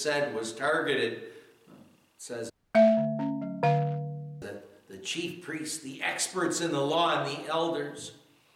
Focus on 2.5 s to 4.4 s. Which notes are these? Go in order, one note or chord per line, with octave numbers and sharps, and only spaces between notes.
A3 E5
D3
C#4
F#3
D3 F5